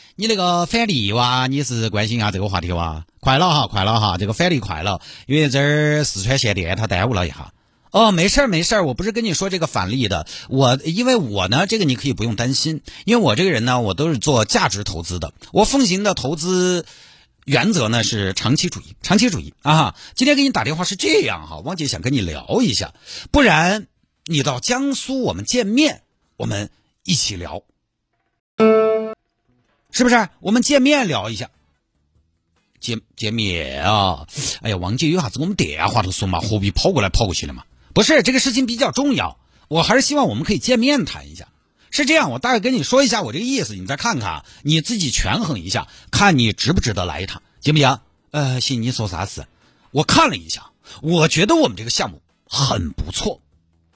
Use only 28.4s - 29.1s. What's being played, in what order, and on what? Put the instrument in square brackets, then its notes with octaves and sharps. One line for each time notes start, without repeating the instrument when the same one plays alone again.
[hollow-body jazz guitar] A3